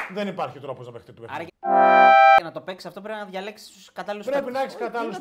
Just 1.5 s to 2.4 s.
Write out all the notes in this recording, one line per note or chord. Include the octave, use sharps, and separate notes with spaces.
G3 C4 F4 E5 G5